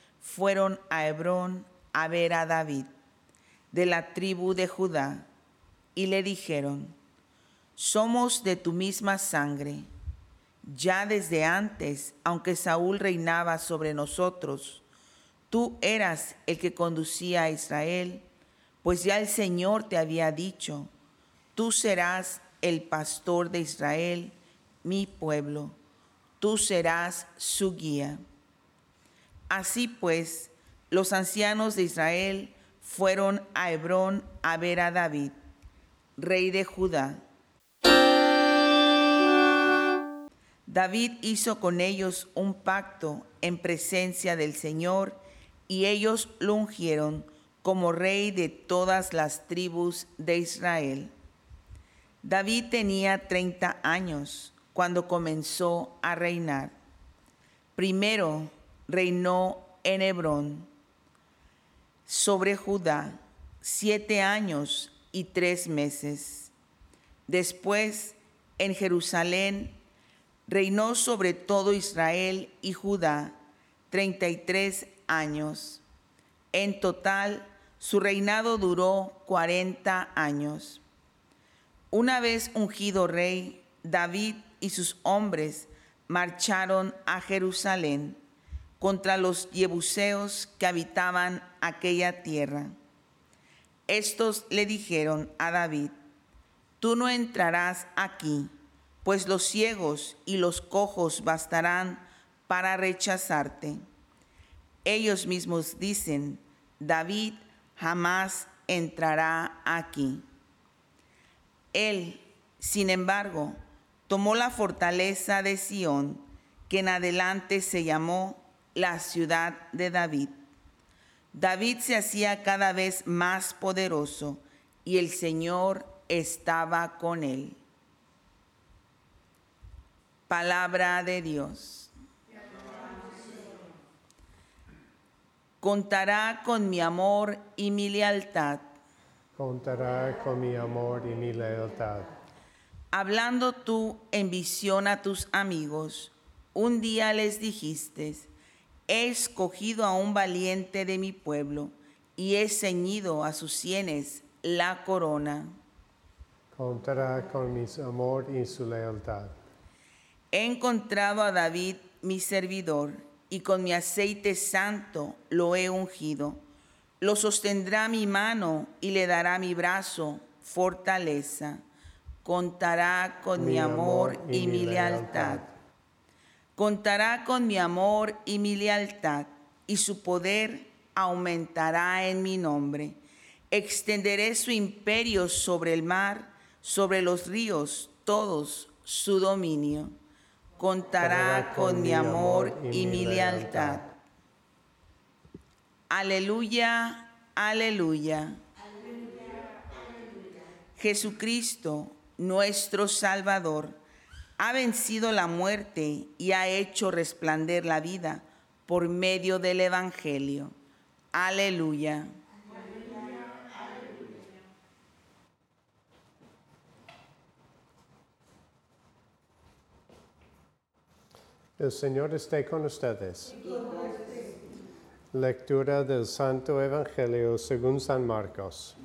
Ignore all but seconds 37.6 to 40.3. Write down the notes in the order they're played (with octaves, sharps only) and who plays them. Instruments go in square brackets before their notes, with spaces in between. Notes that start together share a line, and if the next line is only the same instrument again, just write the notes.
[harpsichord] C4 F4 A#4 [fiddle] D4 G5
[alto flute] F#4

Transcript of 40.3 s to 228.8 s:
David hizo con ellos un pacto en presencia del Señor y ellos lo ungieron como rey de todas las tribus de Israel. David tenía 30 años cuando comenzó a reinar. Primero reinó en Hebrón sobre Judá siete años y tres meses. Después, en Jerusalén, reinó sobre todo Israel y Judá treinta y tres años. En total, su reinado duró cuarenta años. Una vez ungido rey, David y sus hombres marcharon a Jerusalén contra los jebuseos que habitaban aquella tierra. Estos le dijeron a David, tú no entrarás aquí, pues los ciegos y los cojos bastarán para rechazarte. Ellos mismos dicen, David jamás entrará aquí. Él, sin embargo, tomó la fortaleza de Sión, que en adelante se llamó la ciudad de David. David se hacía cada vez más poderoso y el Señor estaba con él. Palabra de Dios. Contará con mi amor y mi lealtad. Contará con mi amor y mi lealtad. Hablando tú en visión a tus amigos, un día les dijiste, he escogido a un valiente de mi pueblo y he ceñido a sus sienes la corona. Contará con mi amor y su lealtad. He encontrado a David, mi servidor, y con mi aceite santo lo he ungido. Lo sostendrá mi mano y le dará mi brazo fortaleza. Contará con mi, amor, y, mi lealtad contará con mi amor y mi lealtad, y su poder aumentará en mi nombre. Extenderé su imperio sobre el mar, sobre los ríos, todos su dominio. Contará con mi amor y mi lealtad. Aleluya, aleluya. Jesucristo, nuestro Salvador ha vencido la muerte y ha hecho resplandecer la vida por medio del Evangelio. Aleluya. El Señor esté con ustedes. Lectura del Santo Evangelio según San Marcos.